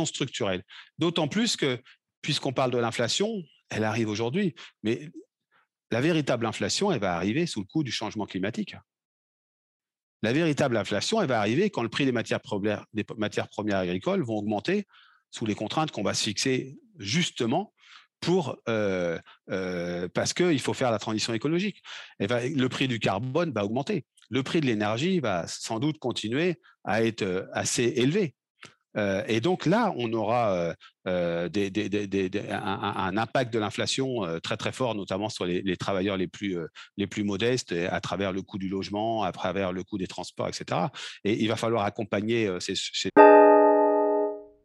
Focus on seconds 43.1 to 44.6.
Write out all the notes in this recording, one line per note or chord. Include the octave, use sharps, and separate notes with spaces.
D4 G#4 B4 D#5 G#5 A5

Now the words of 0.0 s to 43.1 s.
structurelle. D'autant plus que, puisqu'on parle de l'inflation, elle arrive aujourd'hui, mais la véritable inflation, elle va arriver sous le coup du changement climatique. La véritable inflation, elle va arriver quand le prix des matières premières, des matières premières agricoles vont augmenter sous les contraintes qu'on va se fixer justement pour euh, euh, parce qu'il faut faire la transition écologique. Le prix du carbone va augmenter le prix de l'énergie va sans doute continuer à être euh, assez élevé. Euh, et donc là, on aura euh, un, impact de l'inflation très très fort, notamment sur les, travailleurs les plus modestes, à travers le coût du logement, à travers le coût des transports, etc. Et il va falloir accompagner ces